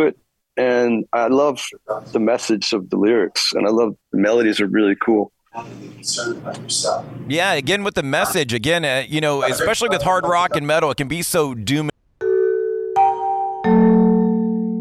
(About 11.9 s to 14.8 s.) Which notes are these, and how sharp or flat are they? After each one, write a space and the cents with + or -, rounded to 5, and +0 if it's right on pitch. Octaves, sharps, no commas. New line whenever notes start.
F#4 +40 A4 +0
G5 +0 A#5 +10
F#3 +0 A3 +35 A4 +0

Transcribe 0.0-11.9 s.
it and I love the message of the lyrics and I love the melodies are really cool Yeah, again with the message. Again, uh, you know, especially with hard rock and metal, it can be so doom